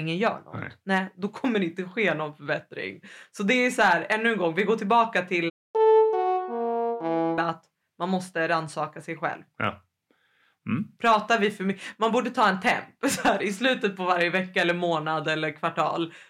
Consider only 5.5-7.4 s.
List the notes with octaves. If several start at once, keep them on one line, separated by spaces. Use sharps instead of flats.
A4
F#4
A#3
E3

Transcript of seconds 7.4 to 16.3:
att man måste rannsaka sig själv. Ja. Pratar vi för mycket? Man borde ta en temp så här, i slutet på varje vecka eller månad eller kvartal.